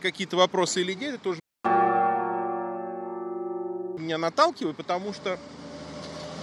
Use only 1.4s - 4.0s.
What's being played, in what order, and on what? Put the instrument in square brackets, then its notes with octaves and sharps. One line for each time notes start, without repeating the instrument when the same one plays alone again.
[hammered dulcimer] A#2 F#3 G5 A5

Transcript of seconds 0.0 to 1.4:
какие-то вопросы или идеи, ты тоже